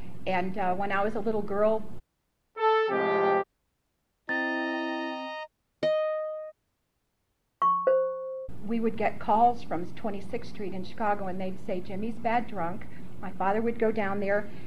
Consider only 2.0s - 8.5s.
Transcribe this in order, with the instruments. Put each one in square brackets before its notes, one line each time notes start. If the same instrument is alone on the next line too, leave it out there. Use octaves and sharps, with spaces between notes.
[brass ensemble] A4
F2 A2 C3 F3 G#3 G4
[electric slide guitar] C4 [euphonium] E4 [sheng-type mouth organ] D#5 A#5 [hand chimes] A6
[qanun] D#5
[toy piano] C#6
C5